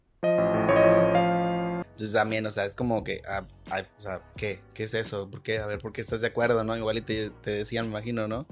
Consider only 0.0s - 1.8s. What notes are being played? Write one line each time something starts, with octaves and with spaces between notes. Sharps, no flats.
F3 D#5
A1
A2
A1 C#5
D#5
F3 C#5
A1
F3 F5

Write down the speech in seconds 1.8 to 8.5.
Entonces también, o sea, es como que, ah, o sea, ¿qué? ¿Qué es eso? ¿Por qué? A ver, ¿por qué estás de acuerdo, no? Igual y te, te, decían, me imagino, ¿no?